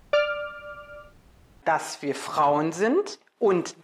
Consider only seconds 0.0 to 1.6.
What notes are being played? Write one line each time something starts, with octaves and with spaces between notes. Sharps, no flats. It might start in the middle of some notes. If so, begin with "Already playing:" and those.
D5 D6 F6